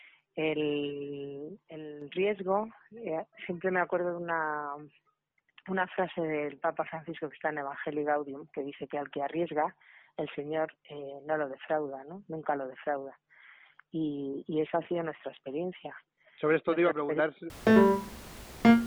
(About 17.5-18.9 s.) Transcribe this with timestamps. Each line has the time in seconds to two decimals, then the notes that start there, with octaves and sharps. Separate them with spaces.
17.67 A3
17.76 G3
18.65 A#3